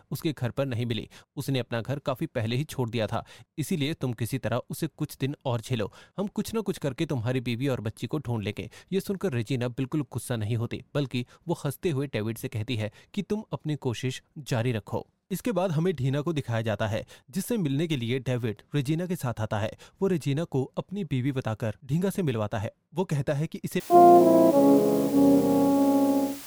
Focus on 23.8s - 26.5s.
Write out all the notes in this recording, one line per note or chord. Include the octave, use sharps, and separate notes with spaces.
A#2 F3 G#3 C4 F4
E4
F2 C#3 E3 G#3 C#4
C#4
E2 C3 G3 A#3 C#4
C#4
A#2 G#3 C4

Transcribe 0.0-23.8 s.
उसके घर पर नहीं मिली। उसने अपना घर काफ़ी पहले ही छोड़ दिया था, इसीलिए तुम किसी तरह उसे कुछ दिन और झेलो। हम कुछ न कुछ करके तुम्हारी बीवी और बच्ची को ढूंढ लेंगे। ये सुनकर रेजिना बिल्कुल गुस्सा नहीं होती, बल्कि वो हँसते हुए डेविड से कहती है कि तुम अपनी कोशिश जारी रखो। इसके बाद हमें ढीना को दिखाया जाता है, जिससे मिलने के लिए डेविड रेजीना के साथ आता है। वो रेजीना को अपनी बीवी बताकर ढींगा से मिलवाता है। वो कहता है कि इसे